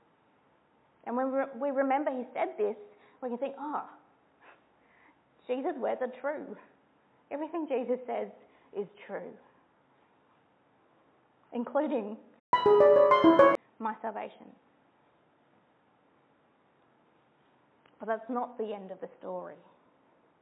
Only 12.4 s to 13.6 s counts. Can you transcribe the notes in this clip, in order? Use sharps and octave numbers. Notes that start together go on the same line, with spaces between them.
B5
G#4
D5
C#5
C6
E4
C#5